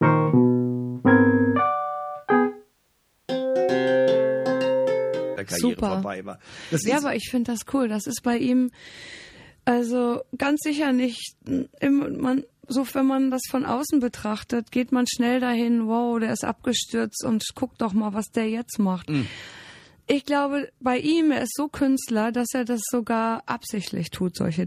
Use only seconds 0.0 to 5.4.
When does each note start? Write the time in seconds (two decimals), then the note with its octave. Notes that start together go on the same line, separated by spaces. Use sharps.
0.01 A#2 D#3 A#4 C5 C#6
0.33 B2
1.05 G#2 B3 C4 A#4 G#6
1.56 D5 F#5
2.29 B3 G#4 G5
3.29 C4
3.56 F#4
3.69 C3
3.87 G5
4.08 A3
4.46 C4
4.61 A#5
4.87 A4
5.14 D#4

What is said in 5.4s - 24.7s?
der Karriere Super. vorbei war. Das ja, aber ich finde das cool. Das ist bei ihm, also ganz sicher nicht. Man, so wenn man das von außen betrachtet, geht man schnell dahin, wow, der ist abgestürzt und guck doch mal, was der jetzt macht. Mhm. Ich glaube, bei ihm, er ist so Künstler, dass er das sogar absichtlich tut, solche